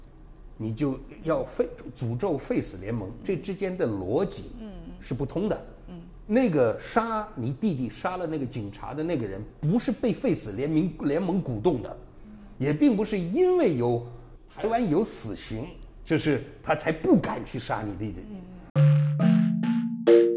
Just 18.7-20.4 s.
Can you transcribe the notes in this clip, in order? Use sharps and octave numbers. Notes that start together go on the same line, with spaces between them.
D3
F3 A3
A#3
F4 A#4 D5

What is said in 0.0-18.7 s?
你就要废诅咒废死联盟，这之间的逻辑，是不通的，嗯，那个杀你弟弟杀了那个警察的那个人，不是被废死联盟联盟鼓动的。也并不是因为有台湾有死刑，就是他才不敢去杀你弟弟。